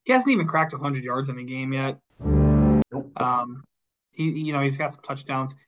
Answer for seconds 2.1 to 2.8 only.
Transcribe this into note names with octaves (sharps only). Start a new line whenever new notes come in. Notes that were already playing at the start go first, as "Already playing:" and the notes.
D2 D3 G3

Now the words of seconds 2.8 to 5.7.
Nope. Um, he, you know, he's got some touchdowns.